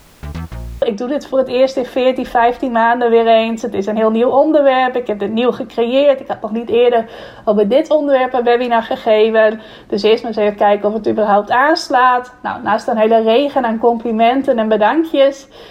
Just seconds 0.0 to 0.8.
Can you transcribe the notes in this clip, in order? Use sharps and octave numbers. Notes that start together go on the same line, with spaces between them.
D2
E2
A#1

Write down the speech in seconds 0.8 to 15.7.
Ik doe dit voor het eerst in 14, 15 maanden weer eens. Het is een heel nieuw onderwerp. Ik heb dit nieuw gecreëerd. Ik had nog niet eerder over dit onderwerp een webinar gegeven. Dus eerst maar eens even kijken of het überhaupt aanslaat. Nou, naast een hele regen aan complimenten en bedankjes